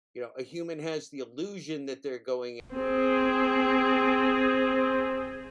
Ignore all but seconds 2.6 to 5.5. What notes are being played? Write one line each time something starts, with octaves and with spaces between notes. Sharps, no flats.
C4 G#4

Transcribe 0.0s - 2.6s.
you know a human has the illusion that they're going